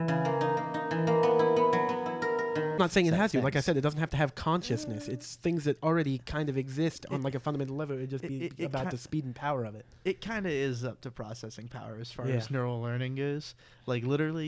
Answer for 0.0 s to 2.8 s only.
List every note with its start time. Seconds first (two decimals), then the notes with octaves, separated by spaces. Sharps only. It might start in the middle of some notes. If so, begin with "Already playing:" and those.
Already playing: E3
0.08 C#3
0.25 A#3
0.41 D#4
0.57 A#3
0.74 D#4
0.91 E3
1.07 A#3
1.23 B3
1.39 E4
1.56 B3
1.73 F#3
1.89 B3
2.06 E4
2.22 A#4
2.39 A#4
2.55 D#3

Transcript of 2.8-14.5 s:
not saying it set of has to. Like I said, it doesn't have to have consciousness. It's things that already kind of exist on It- like a fundamental level. It just it- be it- it about ki- the speed and power of it. It kind of is up to processing power as far Yeah. as neural learning goes. Like literally,